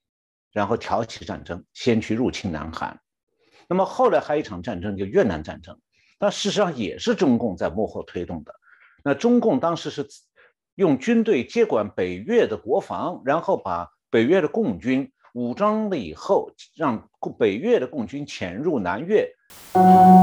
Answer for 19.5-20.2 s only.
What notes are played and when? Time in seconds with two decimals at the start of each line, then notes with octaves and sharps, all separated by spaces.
19.75 F#3 F#5
19.95 F#3